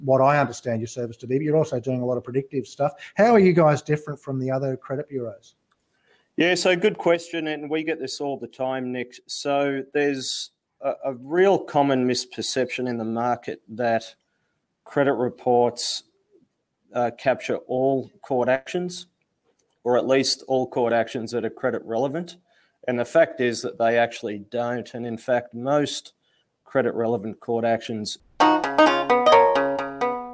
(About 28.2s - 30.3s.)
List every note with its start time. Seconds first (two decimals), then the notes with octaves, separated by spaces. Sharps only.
28.40 F3 D#4 F#4
28.64 C#3
28.78 D#4
28.86 C#3 C#4 F4
29.10 B3
29.26 D#5
29.32 F3 A#4 C#5
29.55 C#3
29.79 C#3
30.01 B3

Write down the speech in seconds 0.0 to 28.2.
what I understand your service to be. But you're also doing a lot of predictive stuff. How are you guys different from the other credit bureaus? Yeah, so good question, and we get this all the time, Nick. So there's a, a real common misperception in the market that credit reports uh, capture all court actions, or at least all court actions that are credit relevant. And the fact is that they actually don't. And in fact, most credit relevant court actions